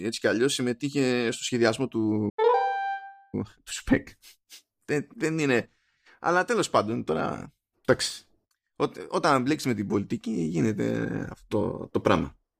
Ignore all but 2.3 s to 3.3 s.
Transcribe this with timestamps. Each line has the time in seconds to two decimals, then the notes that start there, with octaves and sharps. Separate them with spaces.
2.39 A4
2.44 A#4
2.49 B4
2.54 G5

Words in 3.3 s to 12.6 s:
του spec. δεν, δεν είναι αλλά τέλος πάντων τώρα, εντάξει, όταν μπλέξεις με την πολιτική γίνεται αυτό το πράγμα.